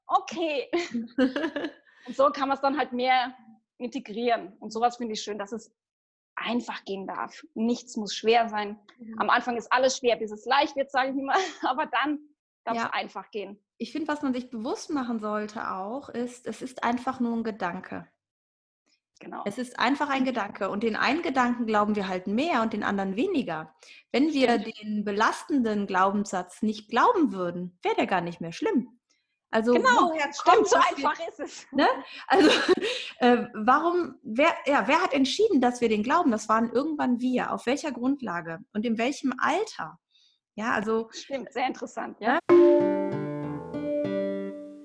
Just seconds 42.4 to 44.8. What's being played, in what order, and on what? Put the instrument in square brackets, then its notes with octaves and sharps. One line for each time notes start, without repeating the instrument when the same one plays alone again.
[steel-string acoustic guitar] D4 [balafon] F4
[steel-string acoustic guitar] G3
D3
E2
D4
G3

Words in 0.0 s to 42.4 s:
Okay. und so kann man es dann halt mehr integrieren. Und sowas finde ich schön, dass es einfach gehen darf. Nichts muss schwer sein. Mhm. Am Anfang ist alles schwer, bis es leicht wird, sage ich immer. Aber dann darf ja. es einfach gehen. Ich finde, was man sich bewusst machen sollte auch, ist, es ist einfach nur ein Gedanke. Genau. Es ist einfach ein Gedanke und den einen Gedanken glauben wir halt mehr und den anderen weniger. Wenn wir Stimmt. den belastenden Glaubenssatz nicht glauben würden, wäre der gar nicht mehr schlimm. Also genau, kommt so einfach wir, ist es. Ne? Also äh, warum, wer, ja, wer hat entschieden, dass wir den glauben? Das waren irgendwann wir. Auf welcher Grundlage und in welchem Alter? Ja, also. Stimmt, sehr interessant, ja.